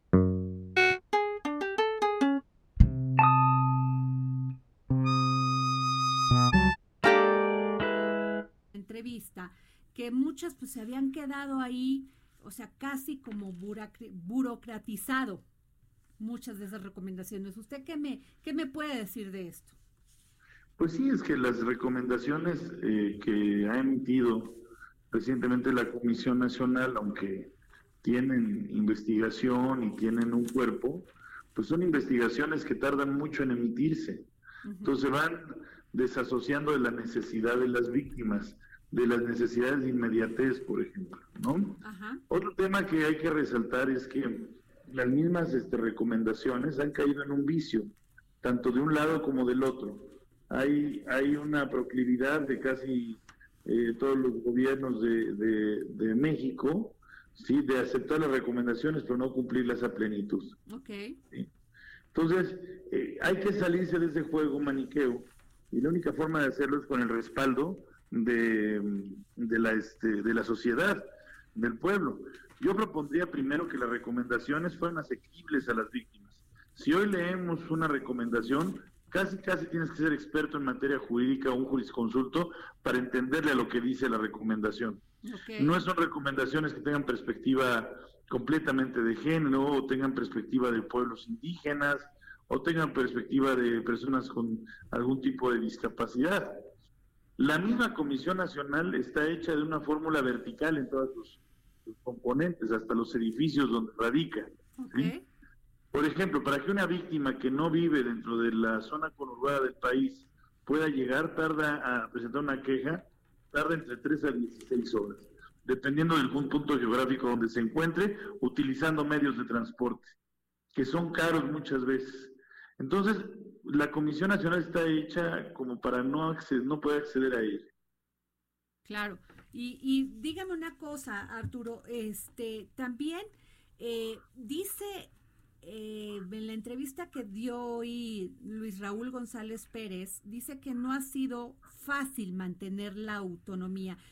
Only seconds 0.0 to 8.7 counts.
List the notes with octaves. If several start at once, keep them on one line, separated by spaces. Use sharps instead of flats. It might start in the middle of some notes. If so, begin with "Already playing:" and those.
F#2
F#4
G#4
D4
G4
A4
G#4
C#4
C3
A5 D#6
C3
D#6
B2
C#2 F#3 G3 A5
G#3 A#3 G4 A4 D5
G#3 E4 B4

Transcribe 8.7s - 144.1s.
entrevista, que muchas pues se habían quedado ahí, o sea, casi como burocratizado muchas de esas recomendaciones. ¿Usted qué me, qué me puede decir de esto? Pues sí, es que las recomendaciones eh, que ha emitido recientemente la Comisión Nacional, aunque tienen investigación y tienen un cuerpo, pues son investigaciones que tardan mucho en emitirse. Entonces van desasociando de la necesidad de las víctimas, de las necesidades de inmediatez, por ejemplo, ¿no? Otro tema que hay que resaltar es que las mismas este, recomendaciones han caído en un vicio, tanto de un lado como del otro. Hay, hay una proclividad de casi eh, todos los gobiernos de, de, México, sí, de aceptar las recomendaciones pero no cumplirlas a plenitud. Okay. Entonces, eh, hay que salirse de ese juego maniqueo y la única forma de hacerlo es con el respaldo de, de, la, este, de la sociedad, del pueblo. Yo propondría primero que las recomendaciones fueran asequibles a las víctimas. Si hoy leemos una recomendación, casi casi tienes que ser experto en materia jurídica o un jurisconsulto para entenderle a lo que dice la recomendación. No son recomendaciones que tengan perspectiva completamente de género o tengan perspectiva de pueblos indígenas o tengan perspectiva de personas con algún tipo de discapacidad. La misma Comisión Nacional está hecha de una fórmula vertical en todos sus, componentes, hasta los edificios donde radica. Por ejemplo, para que una víctima que no vive dentro de la zona conurbada del país pueda llegar, tarda a presentar una queja, tarda entre 3 a 16 horas, dependiendo del punto geográfico donde se encuentre, utilizando medios de transporte, que son caros muchas veces. Entonces, la Comisión Nacional está hecha como para no, acceder, no poder acceder a ella. Claro. Y, y dígame una cosa, Arturo, este también eh, dice eh, en la entrevista que dio hoy Luis Raúl González Pérez, dice que no ha sido fácil mantener la autonomía.